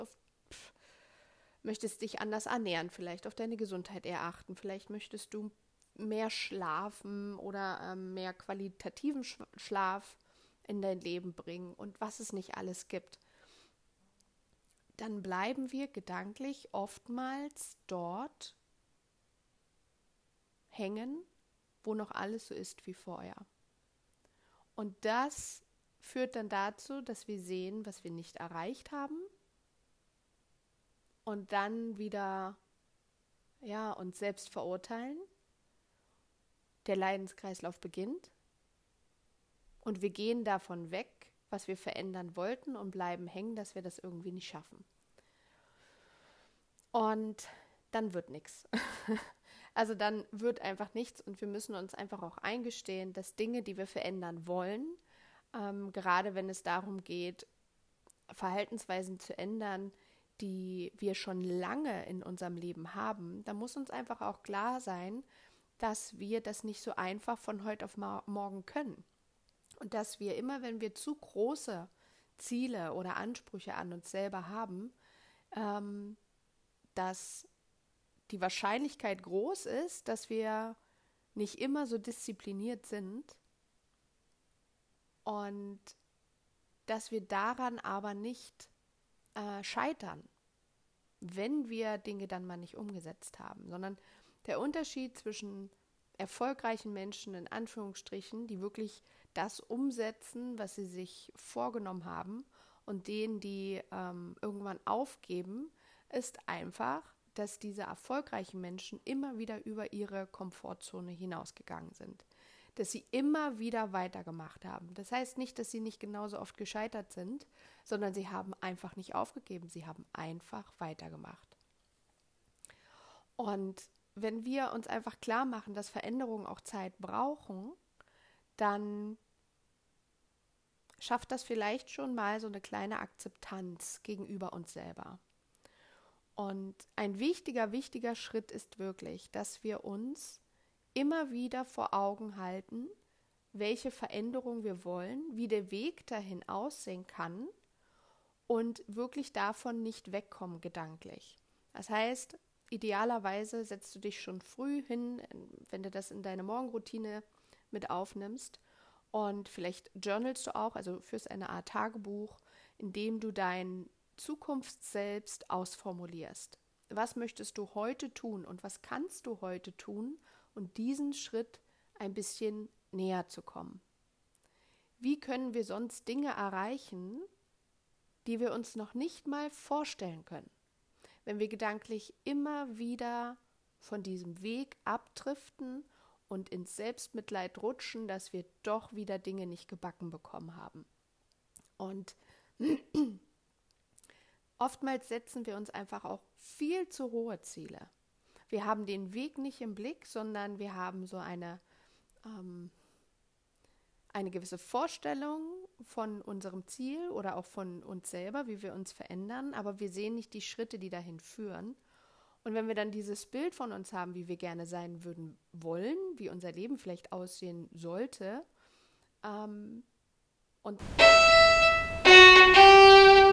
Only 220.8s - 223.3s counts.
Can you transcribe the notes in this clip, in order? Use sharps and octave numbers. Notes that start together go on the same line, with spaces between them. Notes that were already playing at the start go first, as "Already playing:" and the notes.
E5
F#4
G4